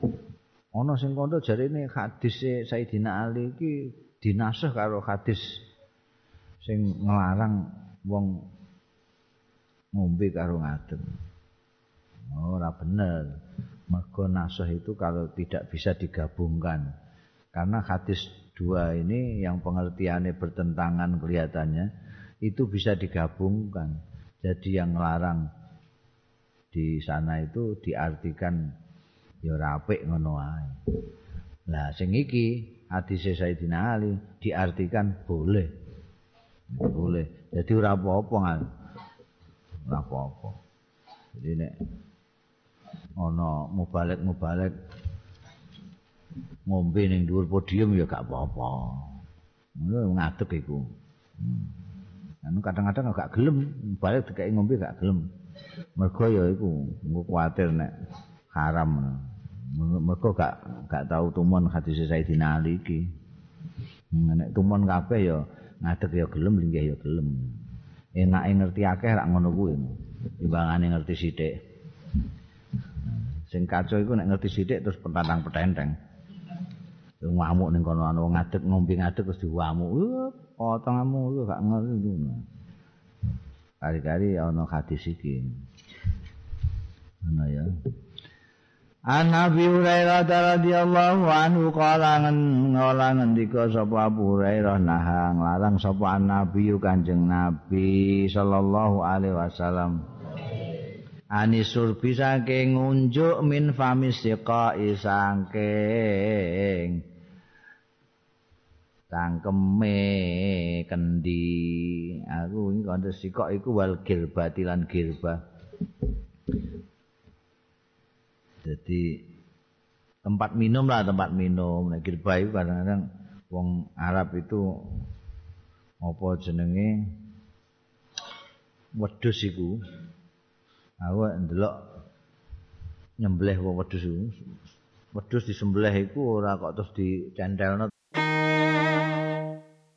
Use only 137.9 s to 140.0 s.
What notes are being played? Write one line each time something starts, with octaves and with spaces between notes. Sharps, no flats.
D#3 D#4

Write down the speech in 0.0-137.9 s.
ana sing kandha jarene hadis Sayyidina Ali iki dinasah karo hadis sing nglarang wong ngombe karo ngadeg. Ora bener. Mergo nasuh itu kalau tidak bisa digabungkan. Karena hadis dua ini yang pengertiannya bertentangan kelihatannya itu bisa digabungkan. Jadi yang larang di sana itu diartikan ya rapik ngono ae. Lah sing iki hadis Sayyidina Ali diartikan boleh. Boleh. Jadi ora apa-apa kan. Ora apa-apa. Jadi nek ana mubalek-mubalek ngombe ning dhuwur podium ya gak apa-apa. Ngono ngadeg iku. Hmm. Anu kadang-kadang gak gelem balik dikai ngombe gak gelem. Mergo ya iku engko kuwatir nek haram. Mergo gak gak tau tumon hadis Sayyidina Ali iki. Hmm, nek tumon kabeh ya ngadeg ya gelem linggih ya gelem. Enake ngerti akeh rak ngono kuwi. Imbangane ngerti sithik. Sing kaco iku nek ngerti sithik terus pentantang petenteng. ngamuk ning kono ana ngadeg ngombe ngadeg terus diwamuk. Potonganmu lu gak ngerti ngono. Kali-kali ana hadis iki. Ana ya. An Nabi Hurairah radhiyallahu anhu qala ngola ngendika sapa Abu Hurairah nahang larang sapa Nabi Kanjeng Nabi sallallahu alaihi wasallam. Anisur bisa ke ngunjuk min famis siqai sangking cangkeme kendi. Aku iki kanthi sikok iku wal girbati lan girba jadi tempat minum lah tempat minum. Girba itu kadang-kadang wong Arab itu apa jenenge? Wedhus iku. Aku ndelok nyembelih wong wedhus iku. Wedhus disembelih iku ora kok terus dicentelno